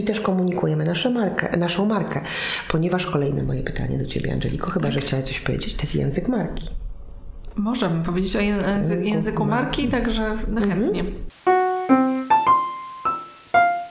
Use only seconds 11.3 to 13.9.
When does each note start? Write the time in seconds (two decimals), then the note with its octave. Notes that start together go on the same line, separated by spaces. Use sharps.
11.47 F#4
11.89 C4
12.30 A5
12.47 C6
13.05 E6
13.54 F5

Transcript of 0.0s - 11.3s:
I też komunikujemy naszą markę, naszą markę. Ponieważ kolejne moje pytanie do Ciebie, Angeliko, chyba, że chciałaś coś powiedzieć, to jest język marki. Możemy powiedzieć o języ- języku marki, także no chętnie.